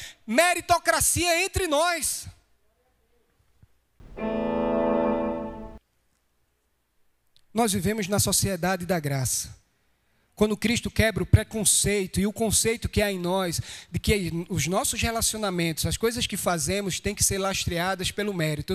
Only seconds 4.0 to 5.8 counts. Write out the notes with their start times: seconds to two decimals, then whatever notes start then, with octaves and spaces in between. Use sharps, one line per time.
4.18 E2 A3